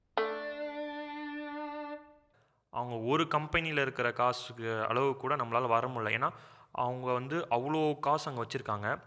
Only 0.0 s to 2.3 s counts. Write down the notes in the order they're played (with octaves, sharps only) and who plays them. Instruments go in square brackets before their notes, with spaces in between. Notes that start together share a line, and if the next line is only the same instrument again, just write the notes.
[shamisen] A3 [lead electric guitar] D4